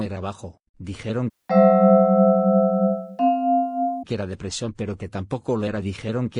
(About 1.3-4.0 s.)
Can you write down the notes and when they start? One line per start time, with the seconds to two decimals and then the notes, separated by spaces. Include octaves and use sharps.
1.49 F#3 G3 C5 E5 E6
3.19 C4 F5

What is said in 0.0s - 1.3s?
era bajo, Dijeron